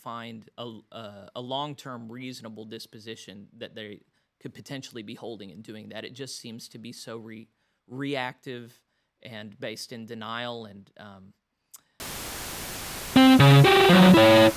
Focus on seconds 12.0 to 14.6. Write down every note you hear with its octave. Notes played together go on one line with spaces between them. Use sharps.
C4
C#3
F#4 G4
F3 F#3
E4 C#5